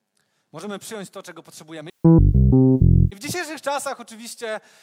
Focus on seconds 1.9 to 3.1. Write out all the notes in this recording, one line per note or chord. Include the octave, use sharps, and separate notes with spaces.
E3
G1
C2
C3
F1